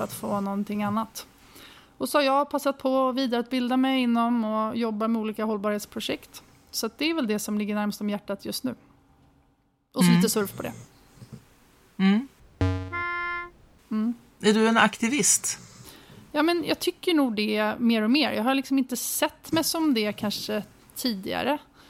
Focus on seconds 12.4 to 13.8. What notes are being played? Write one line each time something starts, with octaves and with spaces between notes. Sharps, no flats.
F#2
F4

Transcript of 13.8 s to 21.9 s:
Mm. Är du en aktivist? Ja, men jag tycker nog det mer och mer. Jag har liksom inte sett mig som det kanske tidigare.